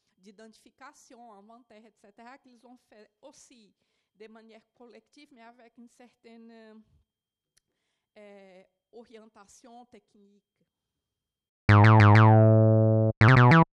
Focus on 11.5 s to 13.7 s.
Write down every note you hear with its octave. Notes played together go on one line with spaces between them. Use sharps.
G#2
A2
G#2
A2
A2
C3
B2
E3